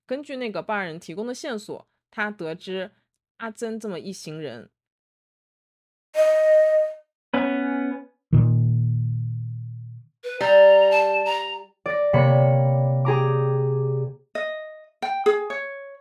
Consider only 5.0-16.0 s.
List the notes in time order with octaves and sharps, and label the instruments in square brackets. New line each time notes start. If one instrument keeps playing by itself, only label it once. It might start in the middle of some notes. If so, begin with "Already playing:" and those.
[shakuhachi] D#5
[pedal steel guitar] B3 C#4 B4
[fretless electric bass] A#2 D#3
[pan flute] B4
[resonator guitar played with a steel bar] G3 [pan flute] A#5
[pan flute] A5
A#5
[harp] D5 A#6
C3 A#3 C#5 B5 C#7
G4 G#4 A#5 D6
[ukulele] D#5
G5
G#4
C#5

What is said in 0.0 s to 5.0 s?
根据那个报案人提供的线索，他得知阿曾这么一行人